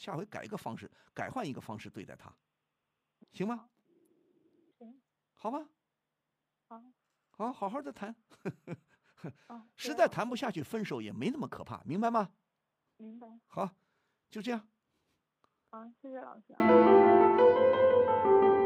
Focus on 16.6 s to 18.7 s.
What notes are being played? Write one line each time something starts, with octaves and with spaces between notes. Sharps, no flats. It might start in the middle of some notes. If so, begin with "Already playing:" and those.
Already playing: A3 E4 F4
B4
G4
F4
A4
B4
C5
C5
B4
A4
G4
G4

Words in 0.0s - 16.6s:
下回改一个方式，改换一个方式对待他，行吗？行，好吧。好，好，好好的谈。实在谈不下去，分手也没那么可怕，明白吗？明白。好，就这样。好，谢谢老师。